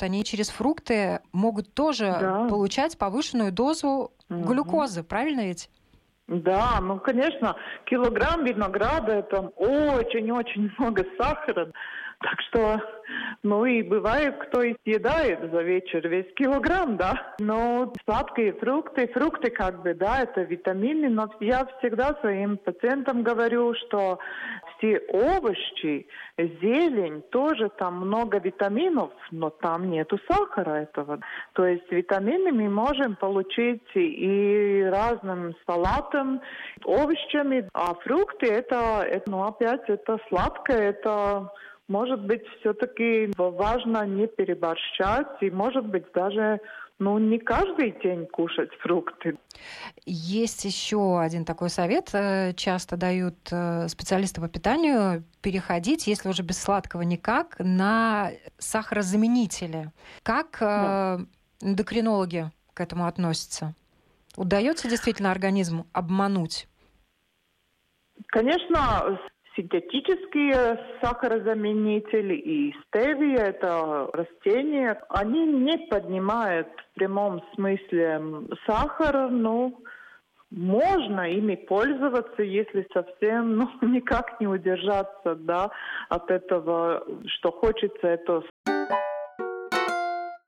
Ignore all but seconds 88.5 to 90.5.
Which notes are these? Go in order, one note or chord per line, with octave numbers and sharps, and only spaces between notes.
D4 G4 F#5 G5
D5 G#5 B5
F#4 A#4
F4 F#4 A4 B4 F#5
F5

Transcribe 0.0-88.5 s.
они через фрукты могут тоже да. получать повышенную дозу угу. глюкозы. Правильно ведь? Да, ну, конечно, килограмм винограда– это очень-очень много сахара. Так что, ну и бывает, кто и съедает за вечер весь килограмм, да. Но сладкие фрукты, фрукты как бы, да, это витамины, но я всегда своим пациентам говорю, что все овощи, зелень, тоже там много витаминов, но там нету сахара этого. То есть витамины мы можем получить и разным салатом, овощами, а фрукты это, это ну опять, это сладкое, это может быть, все-таки важно не переборщать и, может быть, даже ну, не каждый день кушать фрукты. Есть еще один такой совет. Э, часто дают э, специалисты по питанию переходить, если уже без сладкого никак, на сахарозаменители. Как э, да. эндокринологи к этому относятся? Удается действительно организму обмануть? Конечно, синтетические сахарозаменители и стевия, это растения, они не поднимают в прямом смысле сахар, но можно ими пользоваться, если совсем ну, никак не удержаться да, от этого, что хочется, это